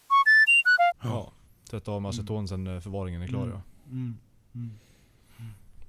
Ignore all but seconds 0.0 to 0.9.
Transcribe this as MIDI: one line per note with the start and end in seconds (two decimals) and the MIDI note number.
0.11 0.22 85
0.26 0.44 93
0.47 0.60 101
0.66 0.76 90
0.79 0.89 77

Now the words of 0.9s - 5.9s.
Ja. Tvätta av med aceton sen eh, förvaringen är klar Mm. ja. Mm. Mm.